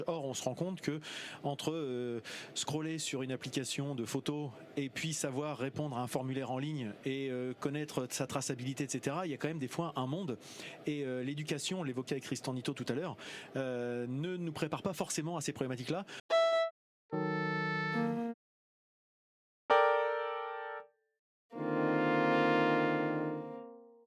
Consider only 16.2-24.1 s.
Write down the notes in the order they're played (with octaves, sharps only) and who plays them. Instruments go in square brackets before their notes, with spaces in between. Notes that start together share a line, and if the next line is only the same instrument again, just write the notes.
[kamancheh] E5
[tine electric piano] D#3 F#3 [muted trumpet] A4
[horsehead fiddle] A#3
[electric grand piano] A4 A#4 D5 G5
[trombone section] D3 D#3 [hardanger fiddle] A#3 C4 [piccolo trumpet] F4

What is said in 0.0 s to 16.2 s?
Or, on se rend compte que entre scroller sur une application de photos et puis savoir répondre à un formulaire en ligne et connaître sa traçabilité, etc. Il y a quand même des fois un monde. Et euh, l'éducation, on l'évoquait avec Tristan Nito tout à l'heure, euh, ne nous prépare pas forcément à ces problématiques-là.